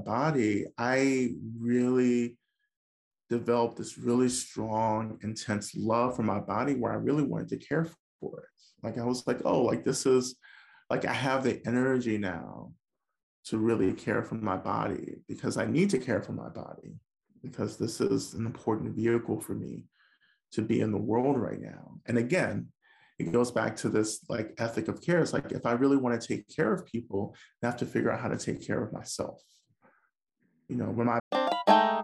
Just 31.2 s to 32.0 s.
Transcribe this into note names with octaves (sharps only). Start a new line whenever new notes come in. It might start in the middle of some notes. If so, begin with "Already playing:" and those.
C4 D4
F5 B5
G#3 A3 D#4 G5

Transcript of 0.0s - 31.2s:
body, I really developed this really strong, intense love for my body where I really wanted to care for it. Like I was like, oh, like this is like I have the energy now to really care for my body because I need to care for my body because this is an important vehicle for me to be in the world right now. And again, it goes back to this like ethic of care. It's like if I really want to take care of people, I have to figure out how to take care of myself. You know, when my